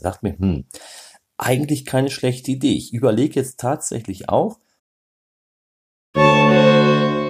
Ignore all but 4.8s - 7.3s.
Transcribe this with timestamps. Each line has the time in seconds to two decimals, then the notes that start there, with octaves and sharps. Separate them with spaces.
6.16 D2 C#5 A5
6.49 F#4 C5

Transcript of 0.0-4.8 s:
Ich dachte mir, hm, eigentlich keine schlechte Idee. Ich überlege jetzt tatsächlich auch,